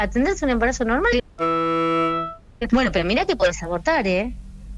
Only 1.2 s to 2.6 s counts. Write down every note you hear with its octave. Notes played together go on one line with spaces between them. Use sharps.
E3 E5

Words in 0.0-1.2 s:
atenderse un embarazo normal.